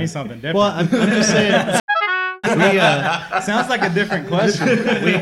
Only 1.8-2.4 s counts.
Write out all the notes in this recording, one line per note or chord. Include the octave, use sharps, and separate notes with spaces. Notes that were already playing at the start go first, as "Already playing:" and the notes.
G#5
E5
G#4
F#4